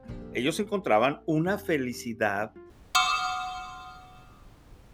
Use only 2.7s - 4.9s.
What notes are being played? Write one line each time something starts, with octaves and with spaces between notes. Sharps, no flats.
F#5 C6 D6 D#6 F6 E7